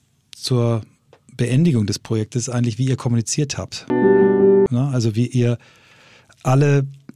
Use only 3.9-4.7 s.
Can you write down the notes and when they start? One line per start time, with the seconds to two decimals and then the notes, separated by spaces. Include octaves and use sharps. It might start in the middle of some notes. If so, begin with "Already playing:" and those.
Already playing: B2 D4
4.02 G3
4.21 G3
4.40 G3